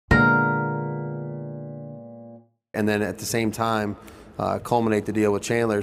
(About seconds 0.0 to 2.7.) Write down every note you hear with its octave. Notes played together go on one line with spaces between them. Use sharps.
A#2 D3 G#3 B3 A#4